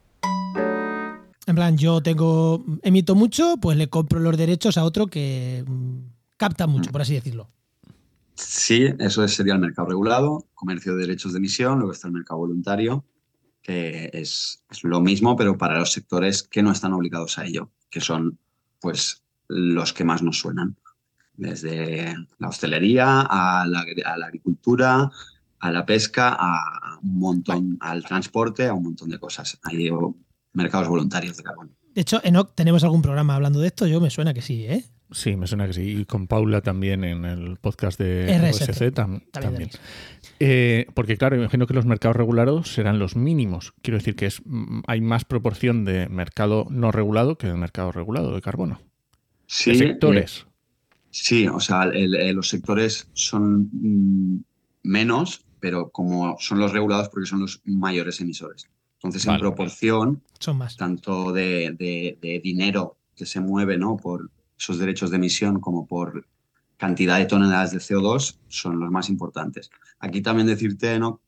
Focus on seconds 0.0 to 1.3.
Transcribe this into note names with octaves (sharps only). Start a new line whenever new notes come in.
F#3 B5
A3 D4 D#4 F#4 G4 C#5